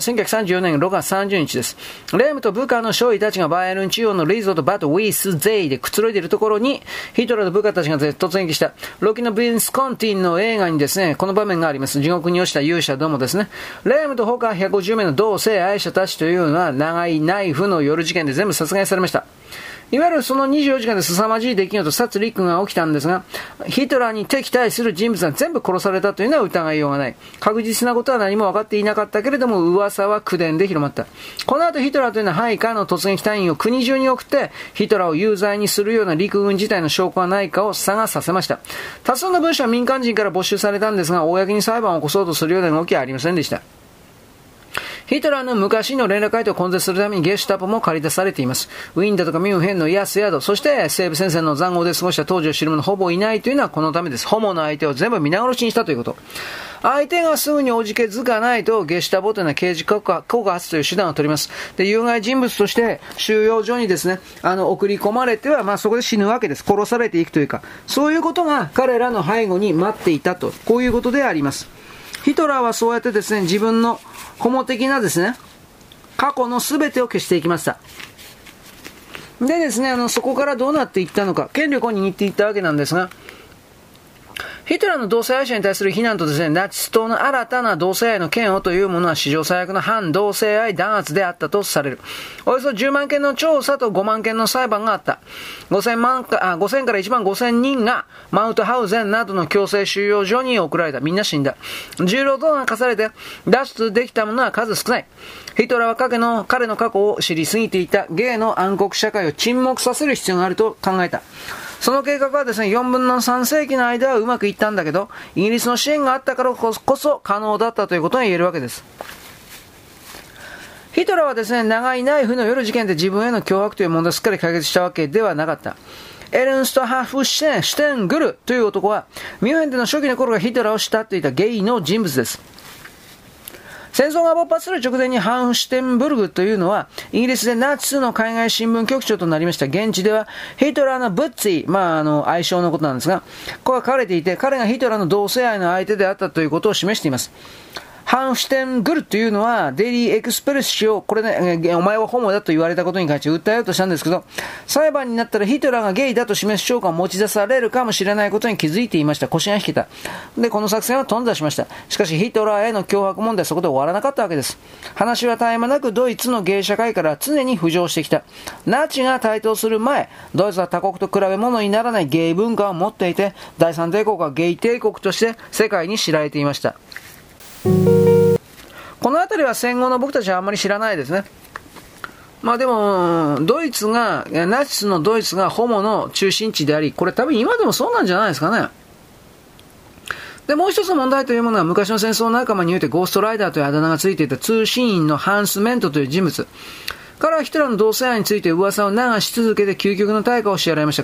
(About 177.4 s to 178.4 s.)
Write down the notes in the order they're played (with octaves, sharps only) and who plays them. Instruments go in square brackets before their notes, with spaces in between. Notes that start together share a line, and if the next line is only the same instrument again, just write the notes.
[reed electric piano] G#2 D#3 F#3 F#4
A#4
A#4